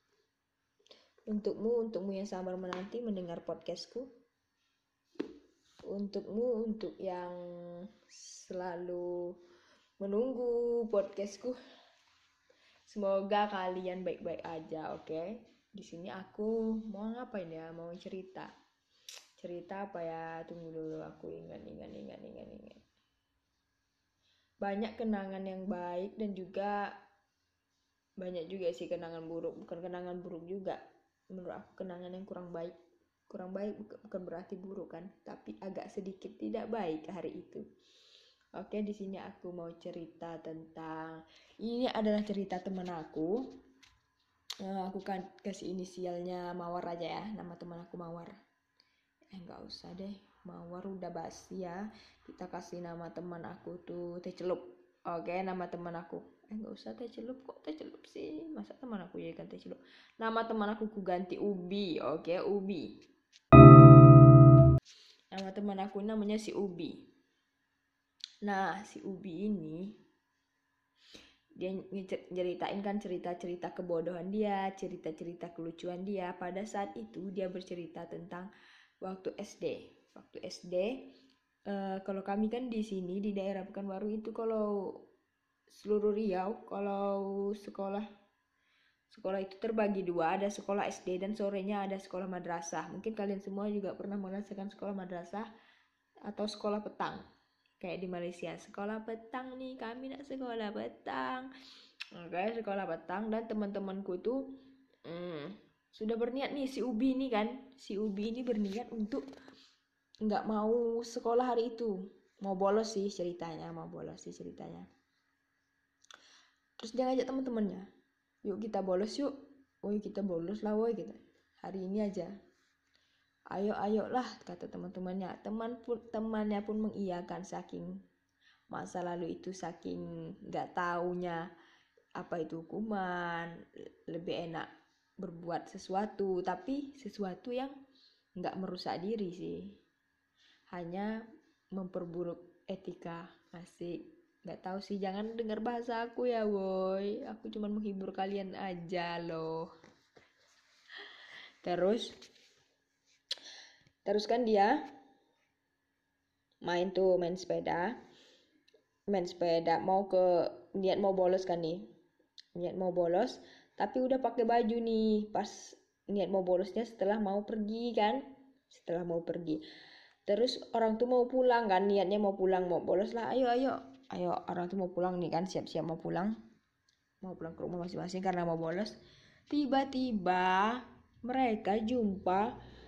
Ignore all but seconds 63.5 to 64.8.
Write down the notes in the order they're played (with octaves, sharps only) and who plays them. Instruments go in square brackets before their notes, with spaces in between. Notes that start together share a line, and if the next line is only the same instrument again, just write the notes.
[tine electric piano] D2 C3 D4 E4 E5 D#6